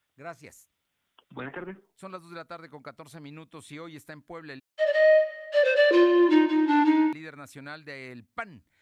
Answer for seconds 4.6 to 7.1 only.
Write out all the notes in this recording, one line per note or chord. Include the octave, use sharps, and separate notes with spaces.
D#5
D5
D#5
D5
C5
D5
F4
D#4
D#4
D4
D#4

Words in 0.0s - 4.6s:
Gracias. Buenas tardes. Son las 2 de la tarde con 14 minutos y hoy está en Puebla el